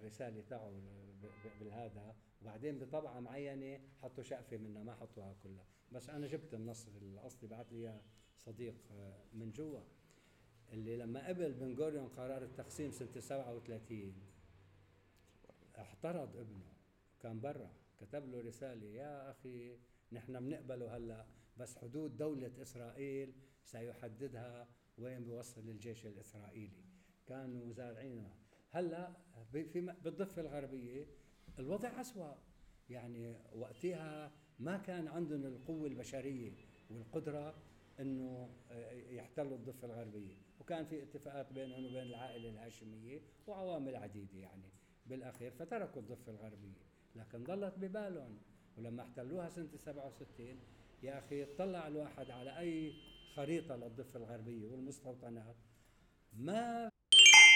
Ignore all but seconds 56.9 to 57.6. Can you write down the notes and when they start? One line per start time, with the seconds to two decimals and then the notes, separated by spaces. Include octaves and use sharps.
57.12 G7
57.19 F7
57.26 D7
57.33 A5 C7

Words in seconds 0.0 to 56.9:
الرسالة تاعه بالهذا. وبعدين بطبعة معينة حطوا شقفة منها ما حطوها كلها. بس أنا جبت النص الاصلي بعث لي صديق آه، من جوا اللي لما قبل بن غوريون قرار التقسيم سنة 37 احترض ابنه كان برا كتب له رسالة يا أخي نحن بنقبله هلأ بس حدود دولة إسرائيل سيحددها وين بيوصل الجيش الإسرائيلي. كانوا زارعينها هلأ في بالضفة الغربية الوضع أسوأ. يعني وقتها ما كان عندهم القوة البشرية والقدرة إنه يحتلوا الضفة الغربية. وكان في اتفاقات بينهم وبين العائلة الهاشمية وعوامل عديدة يعني بالأخير فتركوا الضفة الغربية. لكن ظلت ببالهم. ولما احتلوها سنة 67 يا أخي طلع الواحد على أي خريطة للضفة الغربية والمستوطنات. ما